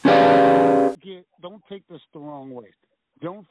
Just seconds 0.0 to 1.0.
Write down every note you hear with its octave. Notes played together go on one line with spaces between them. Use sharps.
C#4 G4 G#4 B4 D5 F5